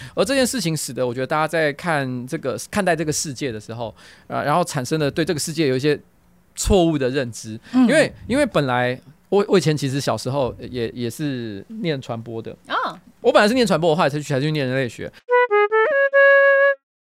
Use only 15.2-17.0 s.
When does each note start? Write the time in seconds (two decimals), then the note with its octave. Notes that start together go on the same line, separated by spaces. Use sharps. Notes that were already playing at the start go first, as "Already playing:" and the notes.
15.29 B4
15.50 G#4
15.71 A4
15.86 D#5
15.92 C#5
16.13 C#5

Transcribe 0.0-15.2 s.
而这件事情使得我觉得大家在看这个看待这个世界的时候，呃，然后产生了对这个世界有一些错误的认知，嗯因为因为本来我我以前其实小时候也也是念传播的，啊，我本来是念传播，的后来才去才去念人类学。